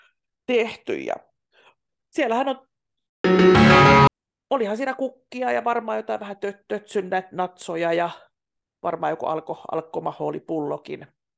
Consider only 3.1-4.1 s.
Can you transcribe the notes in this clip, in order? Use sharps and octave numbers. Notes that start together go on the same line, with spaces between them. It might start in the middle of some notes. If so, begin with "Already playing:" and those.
F#3
F#3
D2
C#3
C#3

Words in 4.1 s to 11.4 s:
olihan siinä kukkia ja varmaan jotain vähän tö, tötsyn natsoja ja varmaan joku alko, alkomahoolipullokin